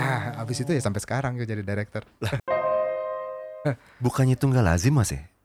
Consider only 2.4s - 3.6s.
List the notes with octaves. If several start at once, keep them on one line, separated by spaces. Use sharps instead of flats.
C5 D#5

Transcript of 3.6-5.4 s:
Bukannya itu nggak lazim mas ya?